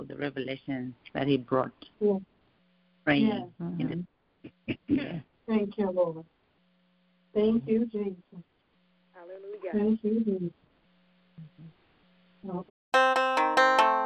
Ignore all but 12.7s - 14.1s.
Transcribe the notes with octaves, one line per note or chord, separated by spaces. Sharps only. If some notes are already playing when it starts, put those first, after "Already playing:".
C4
C4
D#3
C4
A3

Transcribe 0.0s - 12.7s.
the revelations that He brought. Yes. Praying. Yes. Mhm. Thank you, Lord. Thank you, Jesus. Hallelujah. Thank you, Jesus. How